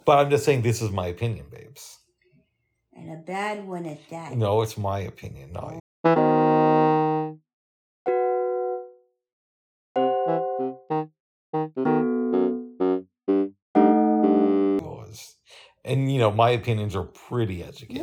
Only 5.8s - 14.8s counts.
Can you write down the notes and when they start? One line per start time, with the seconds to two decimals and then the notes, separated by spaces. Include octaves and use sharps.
6.05 E3
6.16 D#3 B3 F#4 C5 D#5
8.06 F#4 B4 F#5
9.96 C3 G4 C5 F#5
10.27 E3
10.59 C3
10.90 D#3
11.53 D#3
11.77 C3
11.85 D#3 B3 F#4 A4
12.32 F#2
12.80 F#2
13.28 G2
13.75 G2 A3 D#4 A4 D#5 F#5
14.23 G2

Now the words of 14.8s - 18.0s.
yours. And you know, my opinions are pretty educated.